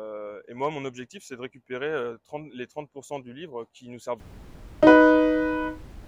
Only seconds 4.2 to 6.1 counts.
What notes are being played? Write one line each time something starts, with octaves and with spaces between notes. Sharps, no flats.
D#4 B4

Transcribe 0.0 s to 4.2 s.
et moi mon objectif c'est de récupérer 30, les 30% du livre qui nous servent